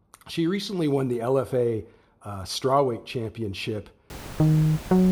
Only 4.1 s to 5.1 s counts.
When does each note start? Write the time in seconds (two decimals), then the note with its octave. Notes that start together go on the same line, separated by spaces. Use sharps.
4.40 D#3
4.91 F#3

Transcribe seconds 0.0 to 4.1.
she recently won the LFA uh, strawweight championship,